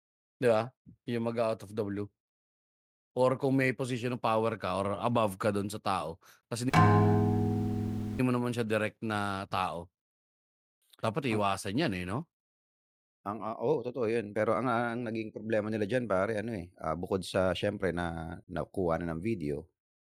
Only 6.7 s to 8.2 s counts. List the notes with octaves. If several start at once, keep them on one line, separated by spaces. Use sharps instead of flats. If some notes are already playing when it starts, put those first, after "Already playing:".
E2 G#2